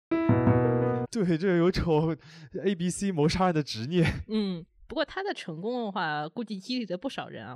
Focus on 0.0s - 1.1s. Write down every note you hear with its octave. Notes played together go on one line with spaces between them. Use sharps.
E4
B2
B2
A#3
B3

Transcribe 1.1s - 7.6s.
对，这有种 ABC 谋杀案的执念。嗯。不过他的成功的话，估计激励了不少人啊。